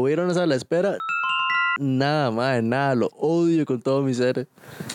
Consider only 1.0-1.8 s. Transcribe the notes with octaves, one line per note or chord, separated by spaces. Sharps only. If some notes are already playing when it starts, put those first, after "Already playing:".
Already playing: E6
F6 E7
C6
F7
C6
F6 B6